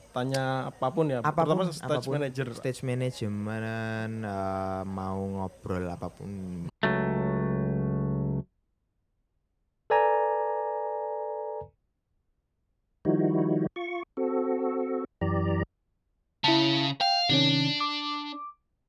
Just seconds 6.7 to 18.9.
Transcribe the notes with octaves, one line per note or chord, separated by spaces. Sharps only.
C#2 F#3 A3
A4 B4 D5 G#5 A#5
D#3 F3 G3 D#4 E4 F#4
F4 C#6
C4 F#4 A4
F#2 E3 G4 D5 A#5
C#3 E4 A5
F5 G5
C3 D#3 C#4 D4
D6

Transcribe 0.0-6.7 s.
Tanya apa pun ya. apa pun Pertama stage apa pun, manager. stage manajemen eh, mau ngobrol apa pun